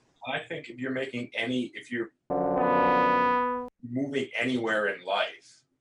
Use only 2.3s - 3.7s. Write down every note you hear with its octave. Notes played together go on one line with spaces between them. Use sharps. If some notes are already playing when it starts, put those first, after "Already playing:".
Already playing: F#2 D3 F3
B3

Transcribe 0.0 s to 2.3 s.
I think if you're making any, if you're